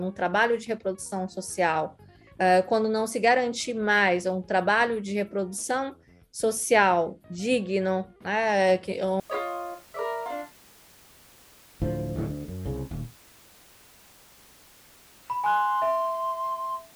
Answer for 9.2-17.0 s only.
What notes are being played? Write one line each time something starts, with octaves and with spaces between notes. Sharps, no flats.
F4 G4 C#5 D#5
A#4 D5 E5
D4 F4
D1 D2 A2 F3
D1 A2
D2
F#2
C2 C#3
D#1
B5
G#5 C6 F#6
E5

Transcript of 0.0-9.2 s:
um trabalho de reprodução social, uh, quando não se garantir mais um trabalho de reprodução social digno, uh, que,